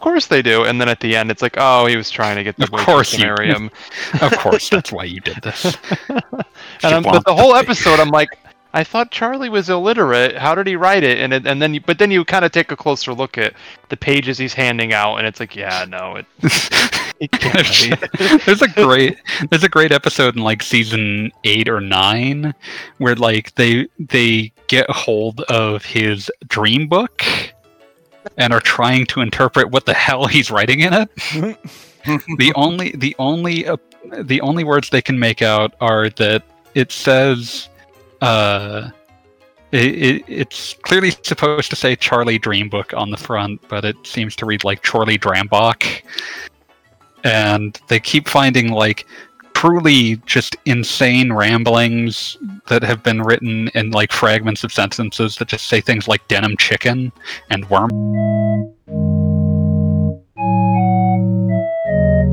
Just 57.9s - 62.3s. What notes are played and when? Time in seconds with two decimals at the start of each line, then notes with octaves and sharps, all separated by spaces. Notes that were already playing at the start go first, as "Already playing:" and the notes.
Already playing: A2 G#3
58.15 E5
58.90 F#2 D#3 G#3
60.38 A2 F#3 G#5
60.75 F#5
61.50 E5
61.87 D#2 C#3 F#3 D#5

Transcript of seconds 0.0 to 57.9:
course they do. And then at the end, it's like, oh, he was trying to get the Of course you- of course, that's why you did this. and I'm, but the whole episode, I'm like, I thought Charlie was illiterate. How did he write it? And it, and then, you, but then you kind of take a closer look at the pages he's handing out, and it's like, yeah, no, it. He there's a great there's a great episode in like season eight or nine where like they they get hold of his dream book and are trying to interpret what the hell he's writing in it. the only the only uh, the only words they can make out are that it says uh it, it, it's clearly supposed to say Charlie Dream Book on the front, but it seems to read like Charlie Drambach. And they keep finding like truly just insane ramblings that have been written in like fragments of sentences that just say things like denim chicken and worm